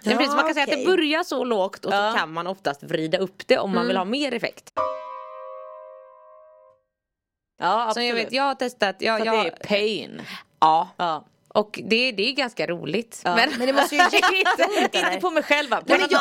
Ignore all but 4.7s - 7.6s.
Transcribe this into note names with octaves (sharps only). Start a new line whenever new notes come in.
C5 D#5 B5 C#6 D6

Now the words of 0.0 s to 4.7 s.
Ja, precis, man kan säga att det börjar så lågt och Ja. så kan man oftast vrida upp det om man vill ha mer effekt.